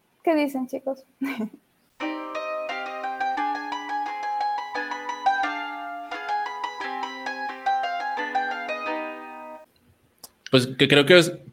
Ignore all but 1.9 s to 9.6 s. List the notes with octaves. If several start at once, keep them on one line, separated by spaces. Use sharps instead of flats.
C4 D#4 G4 D5
D#5
C4 G4 F5
D#5
G5
G5
D4 G#4 G#5
G#5
B5
G#5
C4 F4 G#4 G#5
G#5
G#5
B5
B3 D4 G#4 G#5
B5
B5
G5
D4 F4 G#4 F5
B3 F4 G#4 F5
G#5
B5
B5
C4 G4 G#5
B5
G#5
C4 G4
G5
F5
G#5
B3 D4 G#4 B5
G5
F5
D#5
B3 D#4 G4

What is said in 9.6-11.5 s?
Pues que creo que es,